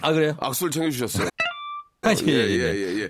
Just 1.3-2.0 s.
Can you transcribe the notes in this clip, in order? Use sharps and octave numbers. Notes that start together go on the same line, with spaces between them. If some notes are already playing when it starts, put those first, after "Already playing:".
E5
F5
D6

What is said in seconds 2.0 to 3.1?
아, 예, 예, 예.